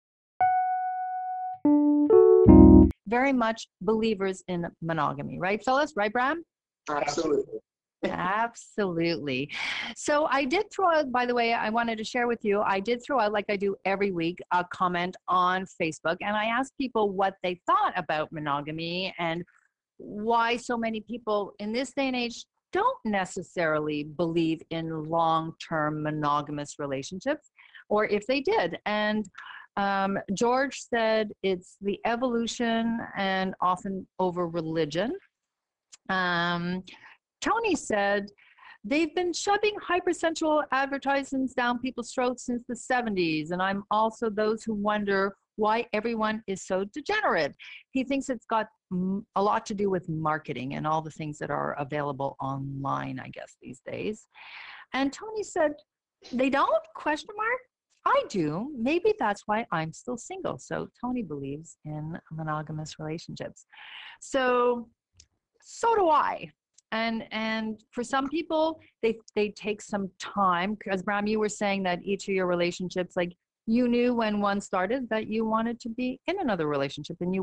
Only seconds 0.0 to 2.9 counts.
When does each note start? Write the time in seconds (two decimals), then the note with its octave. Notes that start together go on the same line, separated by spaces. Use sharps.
0.41 F#5
1.65 D4
2.10 F#4 A4
2.46 A#1 D#2 G3 C4 D#4 F4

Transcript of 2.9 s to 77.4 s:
very much believers in monogamy, right, Phyllis? Right, Bram? Absolutely. Absolutely. So I did throw out, by the way, I wanted to share with you, I did throw out, like I do every week, a comment on Facebook, and I asked people what they thought about monogamy and why so many people in this day and age don't necessarily believe in long term monogamous relationships, or if they did. And um, George said it's the evolution and often over religion. Um, Tony said they've been shoving hypersensual advertisements down people's throats since the 70s, and I'm also those who wonder why everyone is so degenerate. He thinks it's got a lot to do with marketing and all the things that are available online, I guess, these days. And Tony said, they don't? Question mark. I do. Maybe that's why I'm still single. So Tony believes in monogamous relationships. So so do I and and for some people they they take some time. Because Bram you were saying that each of your relationships like you knew when one started that you wanted to be in another relationship and you